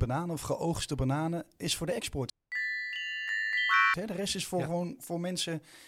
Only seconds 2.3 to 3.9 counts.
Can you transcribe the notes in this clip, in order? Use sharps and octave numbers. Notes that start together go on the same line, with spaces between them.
A6 B6
F7 F#7
A6 A#6
B6 G7
C#6 E6 F#6 G6 A#6 D7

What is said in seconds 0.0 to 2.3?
bananen of geoogste bananen is voor de export.